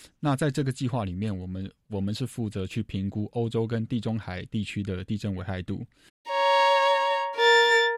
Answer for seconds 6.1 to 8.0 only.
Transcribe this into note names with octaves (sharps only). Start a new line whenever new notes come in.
C#5 A#5
A#4 A6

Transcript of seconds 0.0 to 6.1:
那在这个计划里面，我们我们是负责去评估欧洲跟地中海地区的地震危害度。